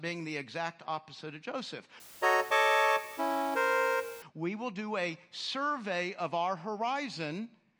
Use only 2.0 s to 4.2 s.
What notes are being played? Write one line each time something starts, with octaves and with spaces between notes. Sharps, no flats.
F#4 A4 C#5 D#5 A#5
A4 C#5 D#5 A5 C#6 D6
C#4 E4
A#4 C5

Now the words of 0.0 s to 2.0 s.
being the exact opposite of Joseph.